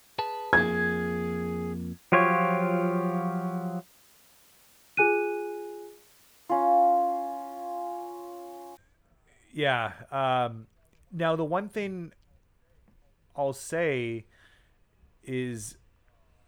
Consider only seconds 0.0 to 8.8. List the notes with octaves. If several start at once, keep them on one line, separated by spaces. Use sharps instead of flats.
G#4 B4 A5
F2 F3 A#3 G#4 G#6
F3 F#3 F4 G4 C#5
F4 G#4 G#5 F#6 D#7
C#4 F4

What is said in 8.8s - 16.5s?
Yeah. Um, now the one thing I'll say is,